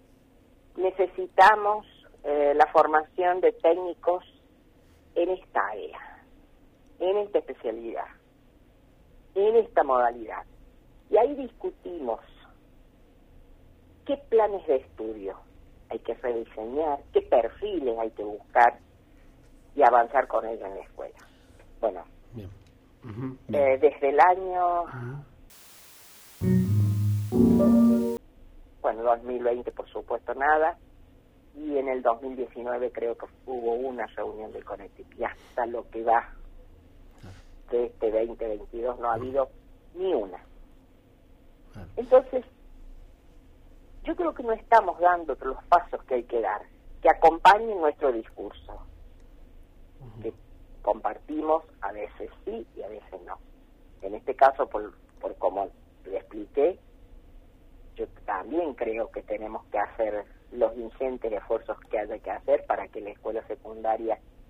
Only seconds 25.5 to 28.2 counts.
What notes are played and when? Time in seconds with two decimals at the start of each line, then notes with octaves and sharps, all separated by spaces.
26.41 F#2 B2 F#3
26.65 G#2
26.80 G#2
27.32 C2 F2 A#2 F#4
27.58 A#3 D5
27.89 A#4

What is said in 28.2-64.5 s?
bueno, 2020 por supuesto nada, y en el 2019 creo que hubo una reunión del Conectic y hasta lo que va de este 2022 no ha habido ni una. Entonces, yo creo que no estamos dando los pasos que hay que dar, que acompañen nuestro discurso, que compartimos a veces sí y a veces no. En este caso, por, por como le expliqué, yo también creo que tenemos que hacer los ingentes esfuerzos que haya que hacer para que la escuela secundaria